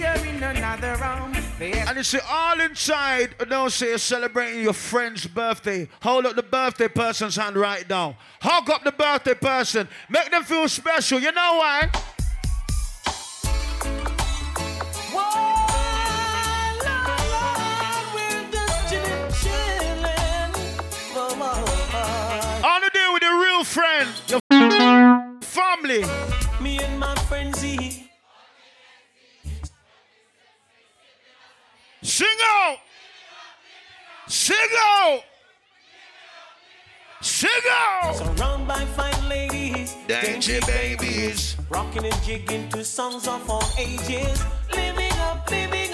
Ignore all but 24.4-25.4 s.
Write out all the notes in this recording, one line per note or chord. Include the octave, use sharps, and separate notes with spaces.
C#4
A#3
G#4
B3